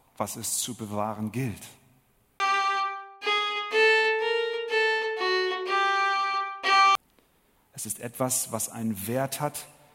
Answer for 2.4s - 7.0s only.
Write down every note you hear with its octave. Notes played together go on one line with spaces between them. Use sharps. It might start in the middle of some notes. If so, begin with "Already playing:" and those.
Already playing: G4
G#4
A4
A#4
A4
F#4
G4
G4